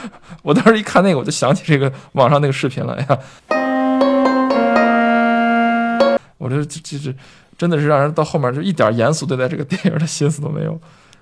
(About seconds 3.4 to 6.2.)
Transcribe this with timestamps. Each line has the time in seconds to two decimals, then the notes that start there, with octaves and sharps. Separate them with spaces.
3.51 C4 D#5
4.01 C#5
4.25 C5
4.50 A#3 C#5
4.76 D#5
6.00 C#5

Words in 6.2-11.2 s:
我这这这这真的是让人到后面就一点严肃对待这个电影的心思都没有。